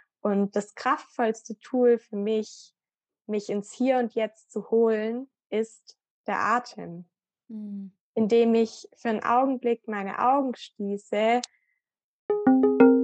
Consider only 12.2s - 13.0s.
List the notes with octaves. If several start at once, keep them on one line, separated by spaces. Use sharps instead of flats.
G#4
C4
G#4
C4 A#4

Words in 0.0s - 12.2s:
Und das kraftvollste Tool für mich, mich ins Hier und Jetzt zu holen, ist der Atem. Mhm. Indem ich für einen Augenblick meine Augen schließe,